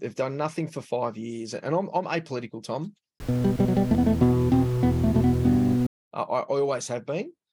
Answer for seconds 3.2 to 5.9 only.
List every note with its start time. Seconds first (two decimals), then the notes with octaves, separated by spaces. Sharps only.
3.28 B2
3.44 G3
3.59 B2 G3
3.68 F#3
3.77 G3
3.91 E2 A3
3.98 B3
4.06 A3
4.21 B2 B3
4.52 B2 C4
4.83 E2 B3
5.04 A3
5.14 B2 A3
5.24 B3
5.45 G2 B3